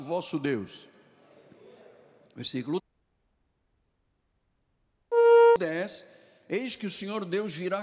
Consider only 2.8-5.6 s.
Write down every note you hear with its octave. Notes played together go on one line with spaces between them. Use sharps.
A#4